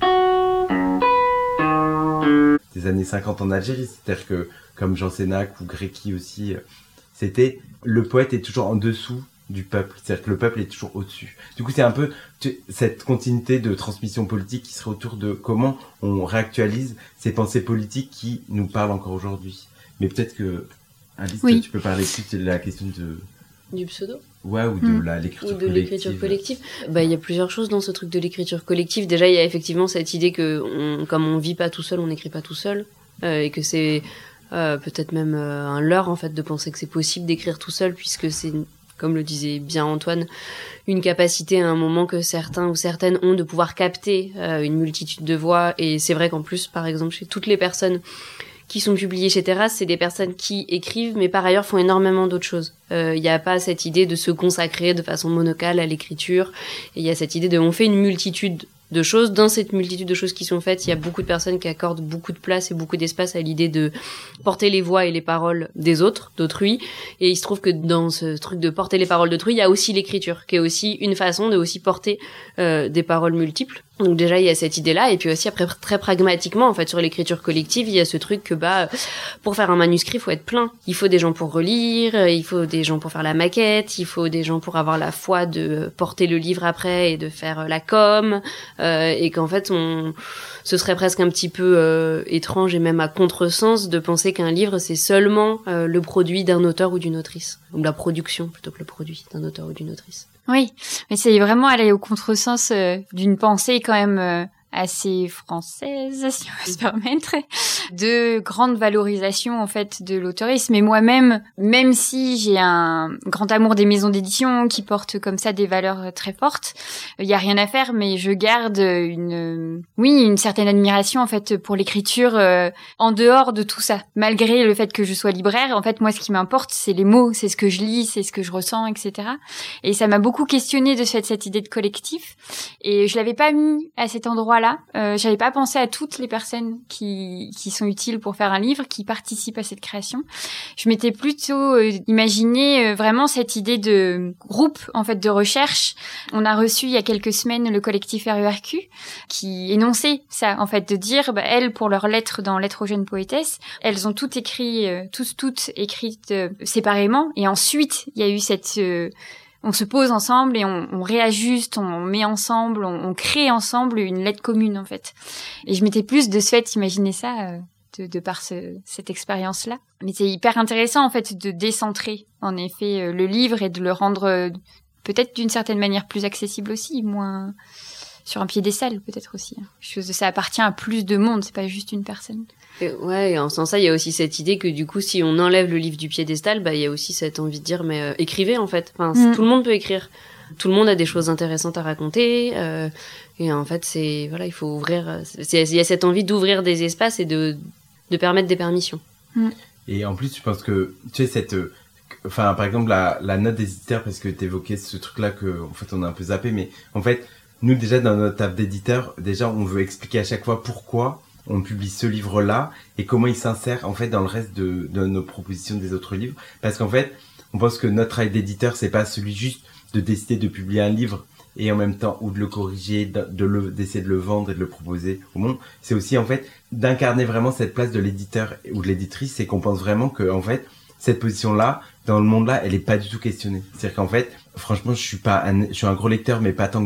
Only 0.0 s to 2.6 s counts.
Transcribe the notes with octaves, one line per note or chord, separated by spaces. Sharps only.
F#4
F#2
B4
D#3
D3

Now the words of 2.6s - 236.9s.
des années 50 en Algérie c'est-à-dire que comme Jean Sénac ou Gréqui aussi euh, c'était le poète est toujours en dessous du peuple. C'est-à-dire que le peuple est toujours au-dessus. Du coup, c'est un peu cette continuité de transmission politique qui serait autour de comment on réactualise ces pensées politiques qui nous parlent encore aujourd'hui. Mais peut-être que, Alice, tu peux parler plus de la question de... Du pseudo? Ouais, ou de hmm. l'écriture collective. Bah, il y a plusieurs choses dans ce truc de l'écriture collective. Déjà, il y a effectivement cette idée que, comme on vit pas tout seul, on n'écrit pas tout seul. Euh, et que c'est euh, peut-être même euh, un leurre, en fait, de penser que c'est possible d'écrire tout seul, puisque c'est comme le disait bien Antoine, une capacité à un moment que certains ou certaines ont de pouvoir capter une multitude de voix. Et c'est vrai qu'en plus, par exemple, chez toutes les personnes qui sont publiées chez Terrasse, c'est des personnes qui écrivent, mais par ailleurs font énormément d'autres choses. Il euh, n'y a pas cette idée de se consacrer de façon monocale à l'écriture. Il y a cette idée de on fait une multitude de choses. Dans cette multitude de choses qui sont faites, il y a beaucoup de personnes qui accordent beaucoup de place et beaucoup d'espace à l'idée de porter les voix et les paroles des autres, d'autrui. Et il se trouve que dans ce truc de porter les paroles d'autrui, il y a aussi l'écriture, qui est aussi une façon de aussi porter euh, des paroles multiples. Donc déjà il y a cette idée là et puis aussi après très pragmatiquement en fait sur l'écriture collective il y a ce truc que bah pour faire un manuscrit il faut être plein. Il faut des gens pour relire il faut des gens pour faire la maquette il faut des gens pour avoir la foi de porter le livre après et de faire la com euh, et qu'en fait on ce serait presque un petit peu euh, étrange et même à contresens de penser qu'un livre c'est seulement euh, le produit d'un auteur ou d'une autrice. Ou la production plutôt que le produit d'un auteur ou d'une autrice oui, mais c'est vraiment aller au contresens euh, d'une pensée quand même euh, assez française, si on peut se permettre, de grande valorisation en fait de l'autorisme. Et moi-même, même si j'ai un grand amour des maisons d'édition qui portent comme ça des valeurs très fortes, il y a rien à faire, mais je garde une, oui, une certaine admiration en fait pour l'écriture euh, en dehors de tout ça. Malgré le fait que je sois libraire, en fait, moi, ce qui m'importe, c'est les mots, c'est ce que je lis, c'est ce que je ressens, etc. Et ça m'a beaucoup questionné de cette, cette idée de collectif. Et je l'avais pas mis à cet endroit-là euh, j'avais pas pensé à toutes les personnes qui, qui sont utiles pour faire un livre, qui participent à cette création. Je m'étais plutôt euh, imaginé euh, vraiment cette idée de groupe en fait de recherche. On a reçu il y a quelques semaines le collectif RERQ qui énonçait ça en fait de dire bah, elles pour leurs lettres dans Lettres aux jeunes poétesses, elles ont toutes écrit tous toutes écrites séparément et ensuite il y a eu cette on se pose ensemble et on, réajuste, on met ensemble, on, crée ensemble une lettre commune en fait. Et je m'étais plus de ce fait imaginer ça euh, de, par cette expérience-là. Mais c'est hyper intéressant en fait de décentrer en effet euh, le livre et de le rendre euh, peut-être d'une certaine manière plus accessible aussi, moins sur un piédestal peut-être aussi. Hein. Chose ça appartient à plus de monde, c'est pas juste une personne. Et ouais, et en sens ça, il y a aussi cette idée que du coup, si on enlève le livre du piédestal, bah il y a aussi cette envie de dire mais euh, écrivez en fait. Enfin, Mm. tout le monde peut écrire. Tout le monde a des choses intéressantes à raconter. euh, et en fait, c'est voilà, il faut ouvrir. c'est- Il y a cette envie d'ouvrir des espaces et de de permettre des permissions. Et en plus, je pense que, tu sais, cette, euh, enfin, par exemple, la, la note des éditeurs, parce que t'évoquais ce truc-là que, en fait, on a un peu zappé, mais en fait, nous, déjà, dans notre table d'éditeur, déjà, on veut expliquer à chaque fois pourquoi on publie ce livre-là et comment il s'insère, en fait, dans le reste de, nos propositions des autres livres. Parce qu'en fait, on pense que notre travail d'éditeur, c'est pas celui juste de décider de publier un livre et en même temps, ou de le corriger, de, le, d'essayer de le vendre et de le proposer au monde. C'est aussi, en fait, d'incarner vraiment cette place de l'éditeur ou de l'éditrice et qu'on pense vraiment que, en fait, cette position-là, dans le monde-là, elle est pas du tout questionnée. C'est-à-dire qu'en fait, franchement, je suis pas je suis un gros lecteur, mais pas tant